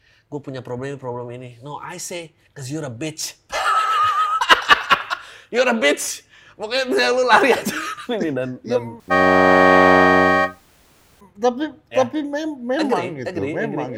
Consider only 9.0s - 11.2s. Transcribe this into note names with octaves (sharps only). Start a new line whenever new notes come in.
F#2 C#5 D#5 G5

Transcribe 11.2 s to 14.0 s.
tapi Ya. tapi mem- memang Agree, gitu, agree, memang agree.